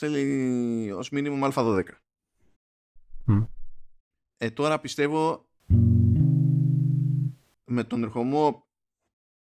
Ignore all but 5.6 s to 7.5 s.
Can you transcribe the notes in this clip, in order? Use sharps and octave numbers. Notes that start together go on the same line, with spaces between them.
F#2 A#2
C3 D#3